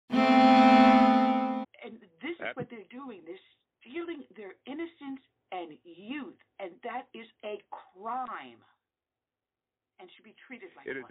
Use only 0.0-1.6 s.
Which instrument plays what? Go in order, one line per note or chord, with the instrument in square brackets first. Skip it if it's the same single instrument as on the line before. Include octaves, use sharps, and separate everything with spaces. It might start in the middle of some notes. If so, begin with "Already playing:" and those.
[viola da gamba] A3 B3 C4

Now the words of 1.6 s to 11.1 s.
and this is what they're doing. They're stealing their innocence and youth, and that is a crime and should be treated like It one.